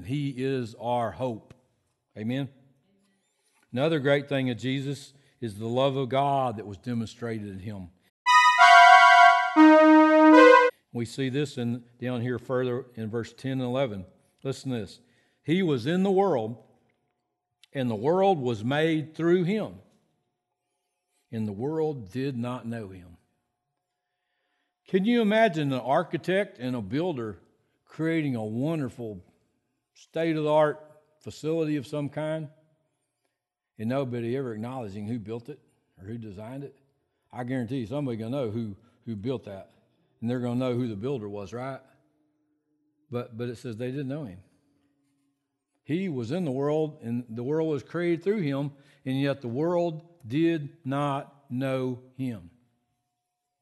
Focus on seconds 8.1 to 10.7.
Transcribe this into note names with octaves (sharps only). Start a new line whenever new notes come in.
B5 D#6 A#6
F5 F#5 B5 C#6 G6
D#4
B4 C5